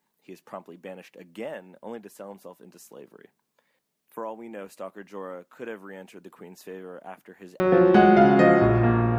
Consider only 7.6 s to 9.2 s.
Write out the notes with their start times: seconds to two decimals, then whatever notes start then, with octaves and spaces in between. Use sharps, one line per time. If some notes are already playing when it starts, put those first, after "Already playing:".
Already playing: F#3
7.72 F3
7.94 G#3 F#5
8.17 C#3 F5
8.39 F3 D#5
8.61 A#1
8.83 A#3